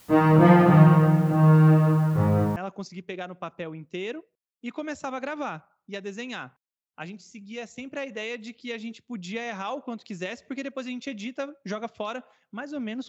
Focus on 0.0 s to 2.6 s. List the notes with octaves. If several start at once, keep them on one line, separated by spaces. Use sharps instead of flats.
D#3
F3
D#3
D#3
G#2